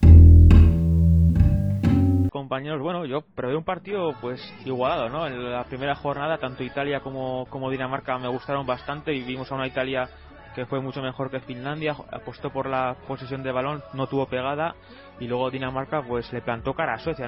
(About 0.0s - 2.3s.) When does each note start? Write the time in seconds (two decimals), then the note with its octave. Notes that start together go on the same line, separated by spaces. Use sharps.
0.03 E1
0.50 E2
1.35 G2 D3
1.83 F#2 C4